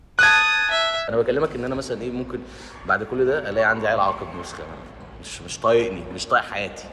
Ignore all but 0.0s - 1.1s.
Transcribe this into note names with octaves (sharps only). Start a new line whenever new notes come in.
A5 D#6 F#6 G#6
E5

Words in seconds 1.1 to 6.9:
أنا بكلمك إن أنا مثلا إيه ممكن بعد كل ده ألاقي عندي عيل عاقب نسخة. مش مش طايقني مش طايق حياتي.